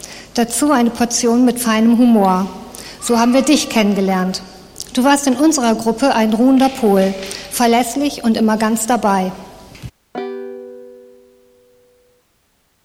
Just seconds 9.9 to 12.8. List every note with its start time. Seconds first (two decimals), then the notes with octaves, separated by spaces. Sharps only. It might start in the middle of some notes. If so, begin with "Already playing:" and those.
10.15 B3 G4